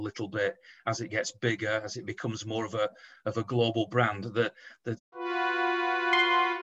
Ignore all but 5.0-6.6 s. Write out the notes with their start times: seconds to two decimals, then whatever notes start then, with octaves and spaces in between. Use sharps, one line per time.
5.15 F4 F#4 B4
6.13 C6